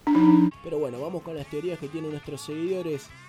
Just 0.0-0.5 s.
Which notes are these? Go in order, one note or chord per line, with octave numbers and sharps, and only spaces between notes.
D4
F3 D#4